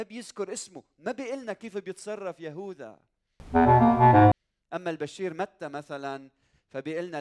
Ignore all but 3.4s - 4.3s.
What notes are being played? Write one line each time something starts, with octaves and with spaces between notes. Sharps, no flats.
E2
B2
A#3
B2
G#2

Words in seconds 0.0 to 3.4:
بيذكر اسمه ما بيقلنا كيف بيتصرف يهوذا.